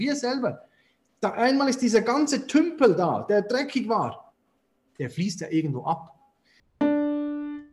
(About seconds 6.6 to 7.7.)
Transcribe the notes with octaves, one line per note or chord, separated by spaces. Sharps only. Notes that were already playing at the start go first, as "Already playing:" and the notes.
D4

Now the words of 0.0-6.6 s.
wir selber. Da einmal ist dieser ganze Tümpel da, der dreckig war, der fließt ja irgendwo ab.